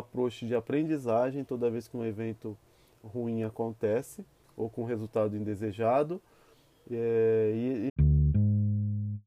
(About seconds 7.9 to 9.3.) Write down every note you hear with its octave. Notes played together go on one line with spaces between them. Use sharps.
D2
G#2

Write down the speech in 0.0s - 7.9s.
approach de aprendizagem toda vez que um evento ruim acontece ou com resultado indesejado. É, e,